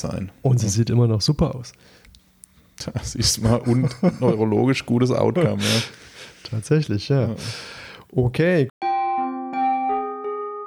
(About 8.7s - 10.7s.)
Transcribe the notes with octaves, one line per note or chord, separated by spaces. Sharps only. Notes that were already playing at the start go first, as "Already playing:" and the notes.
F4 G5
C4
C4 G5
G#4
G#4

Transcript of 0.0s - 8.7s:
sein. Und sie sieht immer noch super aus. Das ist mal und neurologisch gutes Outcome. Ja. Tatsächlich, ja. Okay,